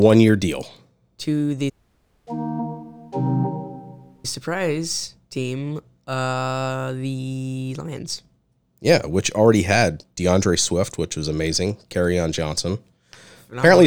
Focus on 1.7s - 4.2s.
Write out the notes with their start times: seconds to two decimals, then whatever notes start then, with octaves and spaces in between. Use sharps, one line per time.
2.29 D#3 A#3 D#4
3.14 C3 D#3 F#3 C4 D#4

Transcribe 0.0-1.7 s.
one year deal. to the